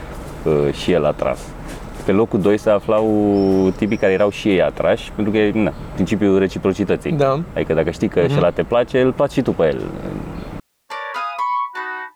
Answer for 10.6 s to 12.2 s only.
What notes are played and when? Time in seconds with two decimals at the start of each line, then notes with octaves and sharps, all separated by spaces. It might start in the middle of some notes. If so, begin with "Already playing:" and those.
10.90 A#4 B4 C#5 D5 A5
11.14 B4 F5 G#5 D#6
11.39 B5 C#6
11.75 D#4 F#4 A5 B5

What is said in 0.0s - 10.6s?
uh, și el atras. Pe locul 2 se aflau tipii care erau și ei atrași, pentru că e na, principiul reciprocității. Da. Adică dacă știi că și ăla te place, îl placi și tu pe el.